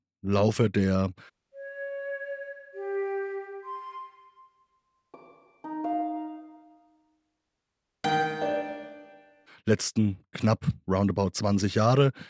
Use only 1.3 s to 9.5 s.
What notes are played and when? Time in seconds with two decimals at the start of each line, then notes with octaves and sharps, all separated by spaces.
1.53 C#5
2.74 G4
3.64 C6
5.14 D6
5.64 D#4
5.84 F5
8.04 D#3 G5
8.42 D4